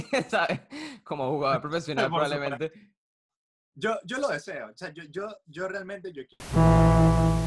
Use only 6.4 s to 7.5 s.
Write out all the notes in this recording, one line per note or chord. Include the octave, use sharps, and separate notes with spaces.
A#1 E3